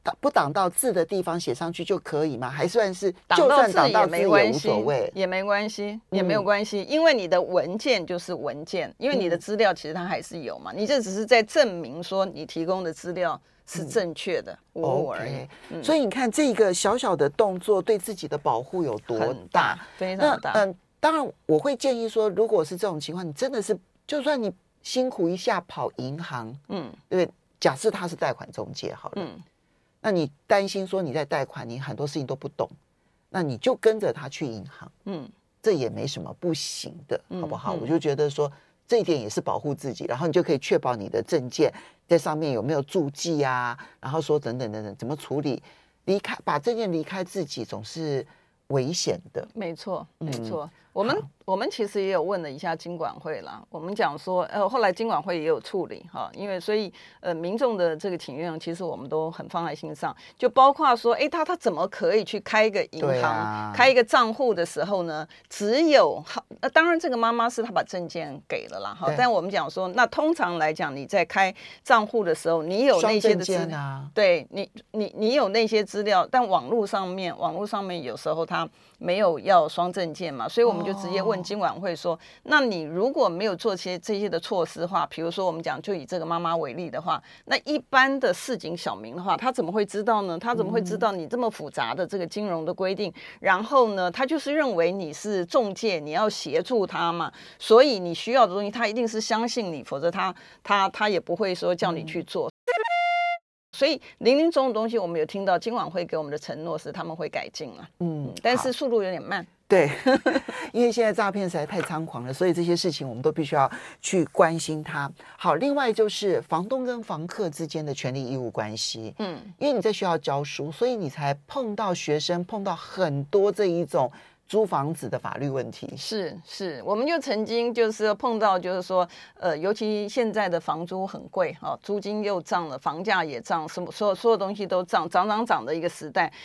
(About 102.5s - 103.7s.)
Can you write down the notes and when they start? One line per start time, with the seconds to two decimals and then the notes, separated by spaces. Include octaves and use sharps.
102.68 B4
102.73 F5
102.78 A4
102.84 A#5
102.89 F5